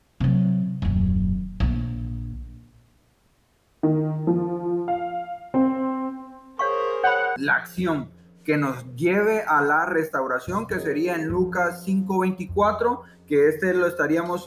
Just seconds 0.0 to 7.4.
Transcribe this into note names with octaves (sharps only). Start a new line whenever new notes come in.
C3 F#3
D#1 F#2
A#1 D3
D#3
F3
F5
C4
G#4 A#4 C5 C#5 F5 C#6
C#5 F#5 B5